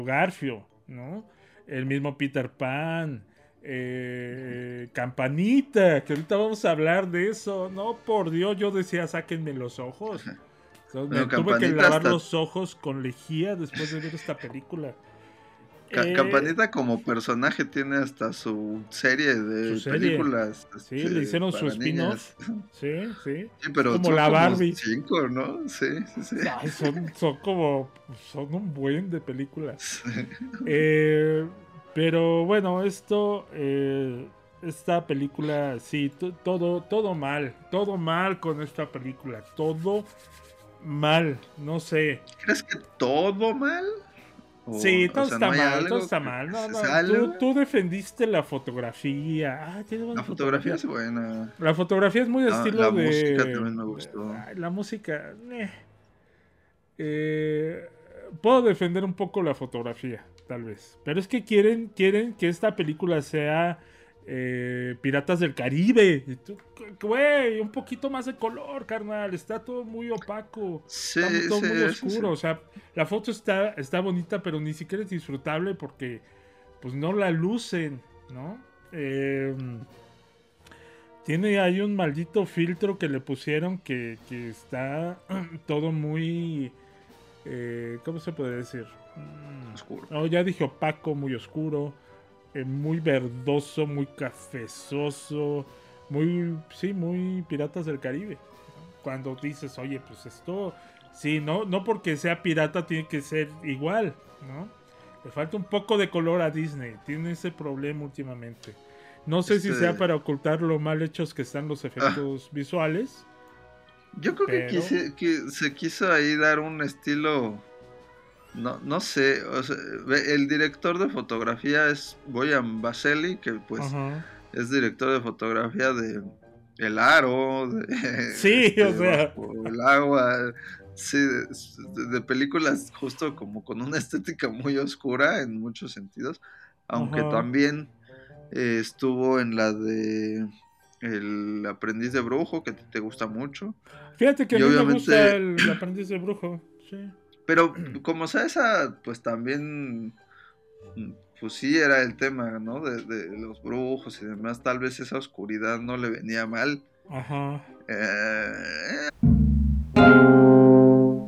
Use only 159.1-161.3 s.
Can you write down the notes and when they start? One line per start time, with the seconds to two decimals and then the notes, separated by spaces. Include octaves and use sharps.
159.23 C#2 D3 A#3
159.96 C3 G#3 B3 F5